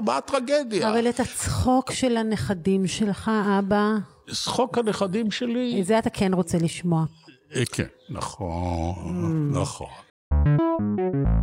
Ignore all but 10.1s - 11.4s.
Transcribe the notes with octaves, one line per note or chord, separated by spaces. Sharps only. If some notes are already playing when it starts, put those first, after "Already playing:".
D2
D3
E4
G#2
F#3
C#3
A1